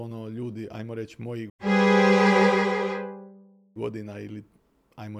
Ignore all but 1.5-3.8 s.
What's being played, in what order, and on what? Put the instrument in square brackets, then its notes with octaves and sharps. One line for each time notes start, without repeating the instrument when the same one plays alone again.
[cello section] G3 G4 G#4 B4 C5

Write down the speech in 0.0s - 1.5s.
ono ljudi, ajmo reći, mojih